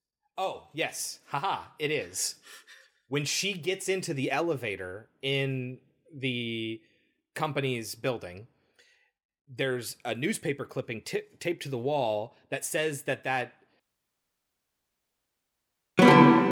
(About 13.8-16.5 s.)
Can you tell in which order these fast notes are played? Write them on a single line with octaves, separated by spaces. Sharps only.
F#3 B3 G3 D3 E4